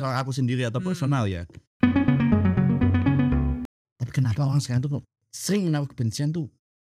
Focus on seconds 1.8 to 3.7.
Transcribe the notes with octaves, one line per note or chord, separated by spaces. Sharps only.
F#2 B3
C#4
C#3 B3
A#3
F#2 G#3
F#3
C#3 F#3
A#3
F#2 B3
B3
C#3 C#4
B3
C#2